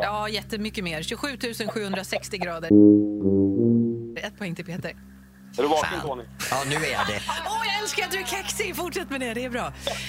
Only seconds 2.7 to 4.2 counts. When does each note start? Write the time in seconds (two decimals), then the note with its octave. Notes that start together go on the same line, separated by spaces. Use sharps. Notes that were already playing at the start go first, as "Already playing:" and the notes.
Already playing: G#2
3.22 G2
3.57 A#2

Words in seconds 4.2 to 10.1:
Ett poäng till Peter. Är du vaken. Tony? Ja, nu är jag det. Åh, jag älskar att du är kaxig! Fortsätt med det, det är bra.